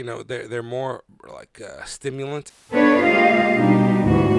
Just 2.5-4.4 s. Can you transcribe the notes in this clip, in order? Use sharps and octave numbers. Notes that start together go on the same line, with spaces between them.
B3 D4 A4 B4 C#5
G#3 A#3 F4 G4 D#5 F5
B2 G3 D4 D#4 G4
D2 G#2 E3 F#4